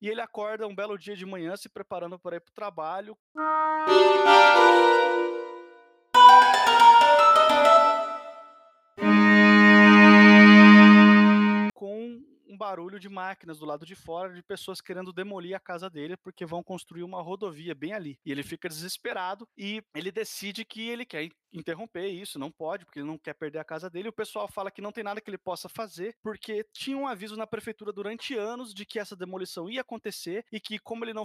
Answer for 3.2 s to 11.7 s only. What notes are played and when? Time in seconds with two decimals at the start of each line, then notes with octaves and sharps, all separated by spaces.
3.38 D#4 F6
3.87 D4 F#4 G4
4.26 D4 G4 F5 A5 A#5 F6
4.55 F4 A#4 B4
6.14 B4
6.29 G5
6.42 G#5
6.54 A5
6.67 A#4
6.80 A#4
7.01 D4
7.19 E6
7.36 D#5
7.49 D4
7.65 E5
9.00 G#3 D#4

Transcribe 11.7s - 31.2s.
com um barulho de máquinas do lado de fora, de pessoas querendo demolir a casa dele porque vão construir uma rodovia bem ali. E ele fica desesperado e ele decide que ele quer interromper isso, não pode, porque ele não quer perder a casa dele. O pessoal fala que não tem nada que ele possa fazer, porque tinha um aviso na prefeitura durante anos de que essa demolição ia acontecer e que, como ele não